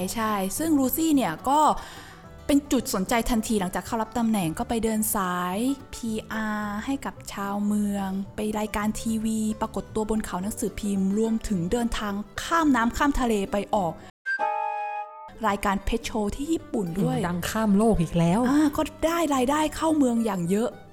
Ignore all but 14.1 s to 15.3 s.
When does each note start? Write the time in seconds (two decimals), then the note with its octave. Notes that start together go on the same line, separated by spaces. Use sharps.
14.26 G6
14.39 A4 D#5 G#5 A5